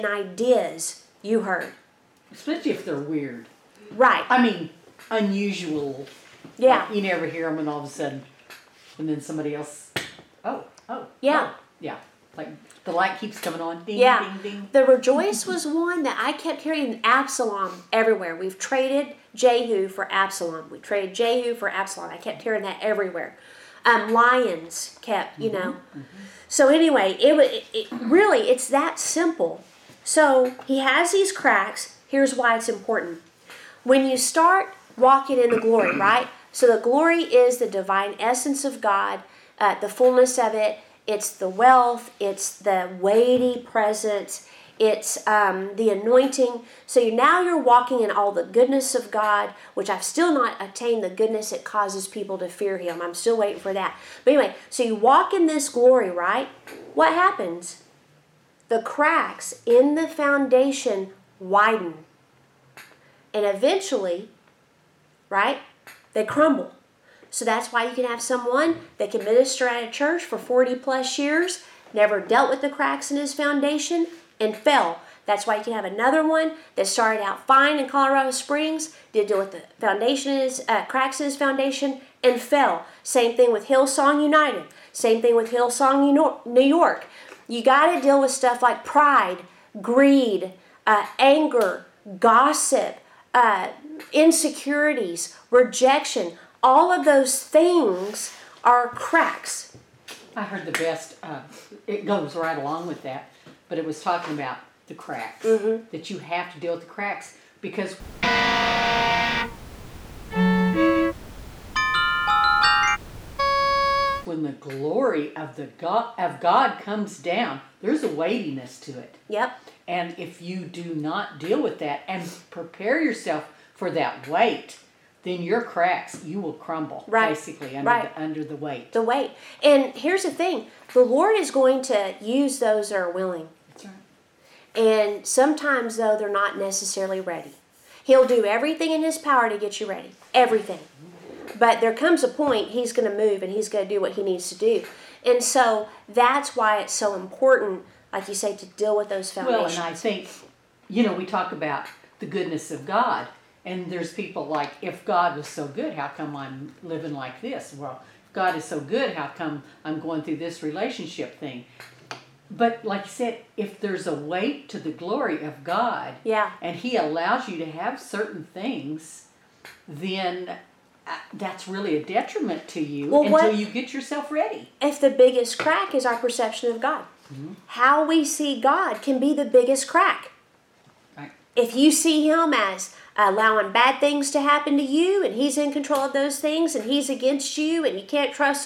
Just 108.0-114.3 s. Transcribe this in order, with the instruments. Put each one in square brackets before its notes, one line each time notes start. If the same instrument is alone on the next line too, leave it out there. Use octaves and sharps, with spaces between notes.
[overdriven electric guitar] A#3 B4
[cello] F#3 A4
E4 C#5
[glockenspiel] C6 D#6 A6 D7
D#6 F6 F#7
G#5 D#6 E6
F6
G#5 D6 D#6 G6 A#6 F7
C7 D7
[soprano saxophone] C#5